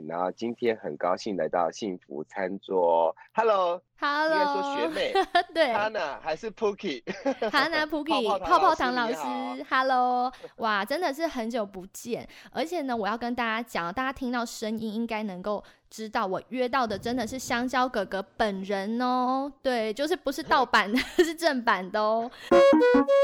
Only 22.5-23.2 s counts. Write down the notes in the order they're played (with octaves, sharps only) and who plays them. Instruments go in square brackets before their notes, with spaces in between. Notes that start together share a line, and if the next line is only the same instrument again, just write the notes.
[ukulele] F4 [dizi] C#5
[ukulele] D#4
[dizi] B4
[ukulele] C#4
[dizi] C#5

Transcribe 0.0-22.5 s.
然后今天很高兴来到幸福餐桌，Hello。Hello，应该说学妹，对， Hanna 还是 Pookie，Hanna Pookie，泡泡糖老师，Hello，哇，真的是很久不见，而且呢，我要跟大家讲，大家听到声音应该能够知道，我约到的真的是香蕉哥哥本人哦，对，就是不是盗版的， 是正版的哦。